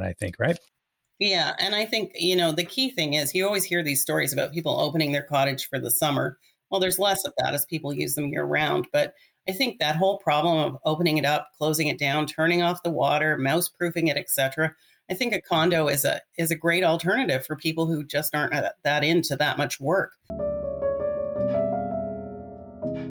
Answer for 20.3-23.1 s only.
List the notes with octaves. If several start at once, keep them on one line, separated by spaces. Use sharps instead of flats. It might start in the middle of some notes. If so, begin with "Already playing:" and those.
Already playing: D2 C#3 F#3 E5
D5
C#5
C#5
D5
C#5
B2 G3 C4 D5
E5
F5
E5
C3 E3 G#3 D#5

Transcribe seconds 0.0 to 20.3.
I think right. Yeah, and I think you know the key thing is you always hear these stories about people opening their cottage for the summer. Well, there's less of that as people use them year round, but I think that whole problem of opening it up, closing it down, turning off the water, mouse proofing it, etc. I think a condo is a is a great alternative for people who just aren't that into that much work,